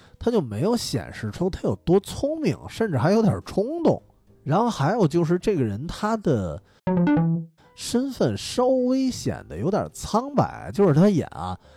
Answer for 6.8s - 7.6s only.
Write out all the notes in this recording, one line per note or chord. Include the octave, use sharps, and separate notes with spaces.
F#3
F3
D4
E3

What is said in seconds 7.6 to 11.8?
身份稍微显得有点苍白，就是他演啊。